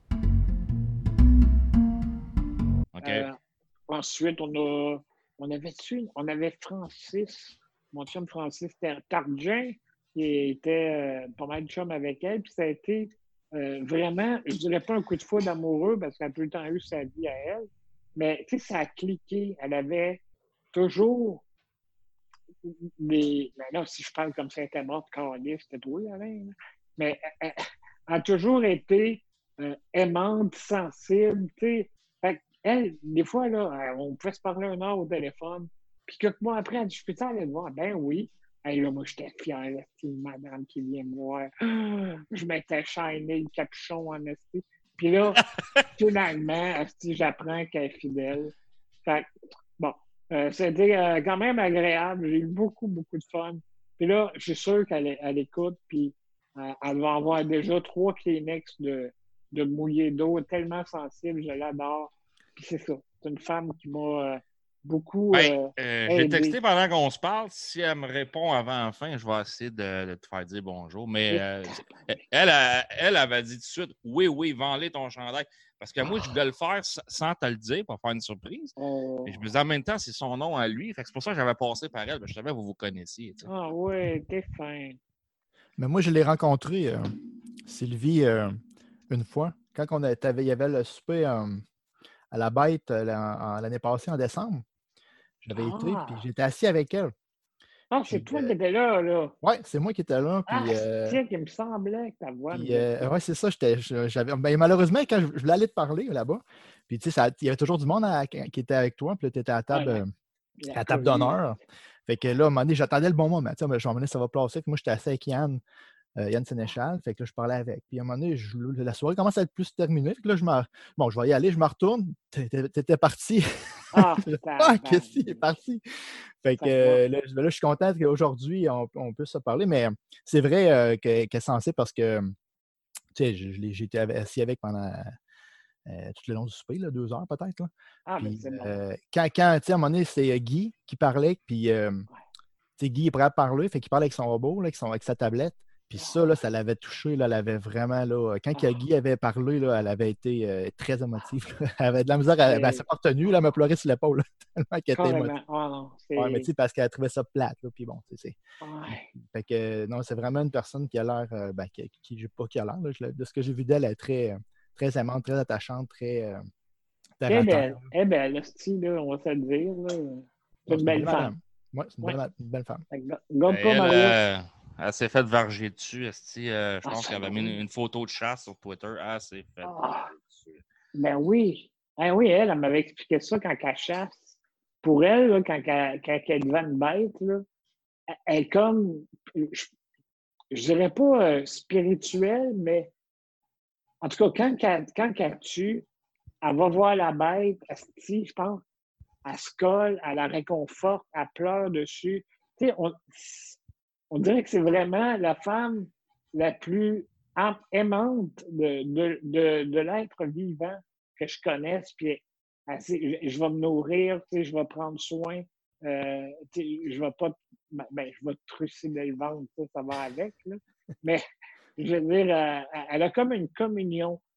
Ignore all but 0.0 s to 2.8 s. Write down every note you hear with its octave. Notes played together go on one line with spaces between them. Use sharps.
A3
F#1
F3
A#2
A2
B1
A3
A#3
D#3
D4
F#1